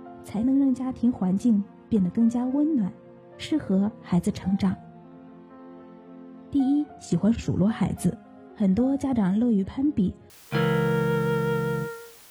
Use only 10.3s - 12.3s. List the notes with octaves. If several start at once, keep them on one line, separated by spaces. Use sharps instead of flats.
C#2 E3 A#4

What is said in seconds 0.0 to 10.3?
才能让家庭环境变得更加温暖，适合孩子成长。第一，喜欢数落孩子，很多家长乐于攀比，